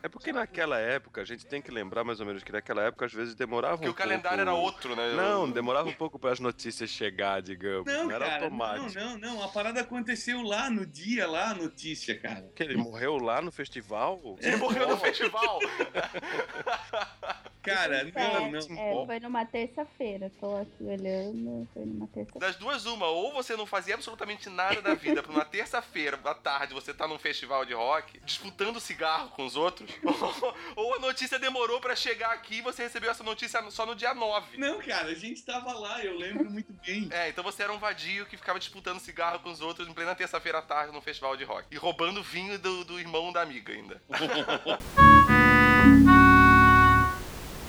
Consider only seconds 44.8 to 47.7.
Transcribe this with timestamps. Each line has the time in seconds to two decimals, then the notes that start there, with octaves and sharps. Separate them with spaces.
44.98 E1 D2 A2 C#5
45.29 D2 A#2 B3
45.81 D1 A3 C#4
46.07 F#4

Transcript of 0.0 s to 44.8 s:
É porque naquela época, a gente tem que lembrar mais ou menos que naquela época às vezes demorava Porque um o calendário era pouco... outro, né? Não, demorava um pouco para as notícias chegar, digamos. Não, Não, era cara. Não, automático. não, não. A parada aconteceu lá no dia, lá a notícia, cara. Que ele morreu lá no festival? Ele morreu no festival. Cara, não, não. É, foi numa terça-feira. Tô aqui olhando. Foi numa terça-feira. Das duas, uma, ou você não fazia absolutamente nada da vida pra uma terça-feira, à tarde, você tá num festival de rock, disputando cigarro com os outros, ou, ou a notícia demorou pra chegar aqui e você recebeu essa notícia só no dia 9. Não, cara, a gente tava lá, eu lembro muito bem. É, então você era um vadio que ficava disputando cigarro com os outros em plena terça-feira à tarde num festival de rock. E roubando vinho do, do irmão da amiga ainda.